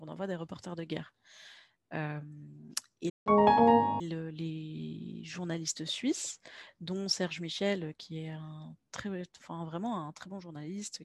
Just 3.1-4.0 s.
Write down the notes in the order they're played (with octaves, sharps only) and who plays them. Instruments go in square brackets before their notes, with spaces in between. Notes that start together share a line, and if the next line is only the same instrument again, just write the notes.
[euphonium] G#3 [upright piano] C#6
[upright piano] A#5
G#5
[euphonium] A#3 [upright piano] G#5
[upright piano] A#5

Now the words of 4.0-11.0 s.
les journalistes suisses, dont Serge Michel, qui est un très, enfin, vraiment un très bon journaliste,